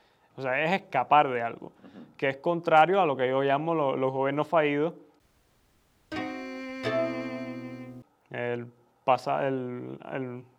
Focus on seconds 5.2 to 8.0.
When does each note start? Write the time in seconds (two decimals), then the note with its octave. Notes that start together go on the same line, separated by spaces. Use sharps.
6.12 C4 D#4 F#4
6.83 B2 E4 A4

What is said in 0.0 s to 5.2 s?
O sea, es escapar de algo, que es contrario a lo que yo llamo los gobiernos fallidos.